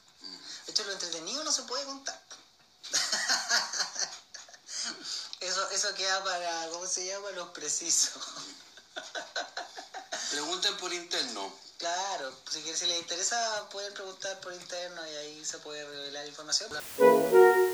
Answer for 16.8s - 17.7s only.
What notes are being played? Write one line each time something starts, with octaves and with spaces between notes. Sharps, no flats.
E3 A#3 C#4 G#4 B4
F#4 A#4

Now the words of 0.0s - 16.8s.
Mm. De hecho, lo entretenido no se puede contar. eso, eso queda para, ¿cómo se llama? Los precisos. Pregunten por interno. Claro, si, si les interesa pueden preguntar por interno y ahí se puede revelar información.